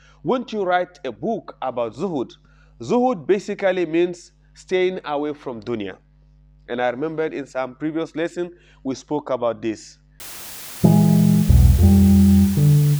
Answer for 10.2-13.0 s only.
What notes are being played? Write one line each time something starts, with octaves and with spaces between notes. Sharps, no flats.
A#2 E3 G#3
B1 E2 G2 B2
F2 G3
D3